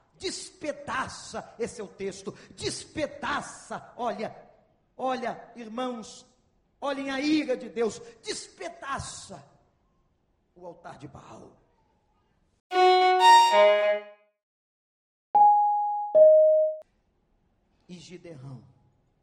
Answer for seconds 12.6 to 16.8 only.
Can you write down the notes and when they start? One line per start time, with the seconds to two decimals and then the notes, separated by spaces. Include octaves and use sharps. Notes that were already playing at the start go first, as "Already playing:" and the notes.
12.71 F#4
13.20 A#5
13.54 G#3
15.35 G#5
16.15 D#5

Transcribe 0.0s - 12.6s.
despedaça, esse é o texto, despedaça, olha, olha, irmãos, olhem a ira de Deus, despedaça o altar de Baal.